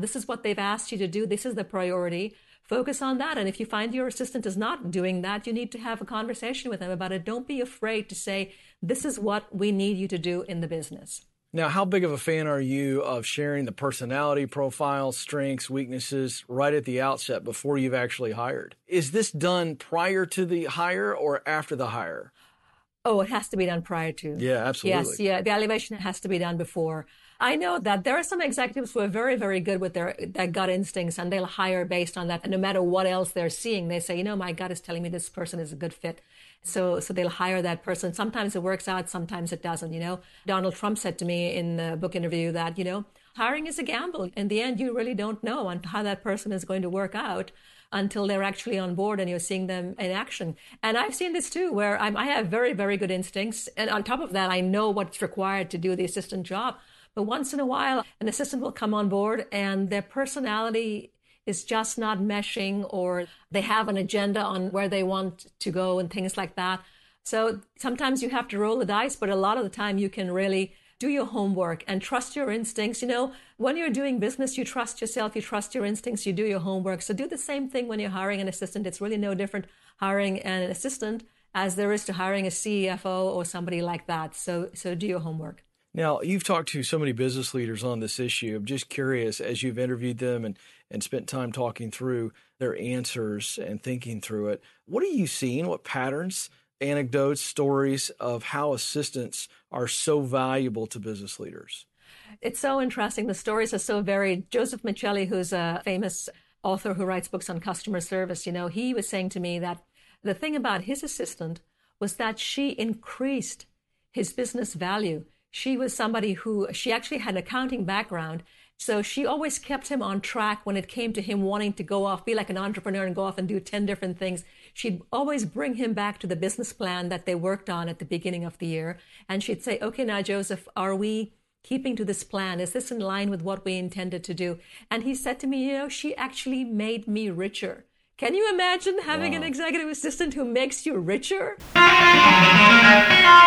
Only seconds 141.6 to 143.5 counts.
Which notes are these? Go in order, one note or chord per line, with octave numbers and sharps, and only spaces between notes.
F4
F#4
F4
D4
G#3
F#3
F#3
G#3
A#3
G#3
F#4
F4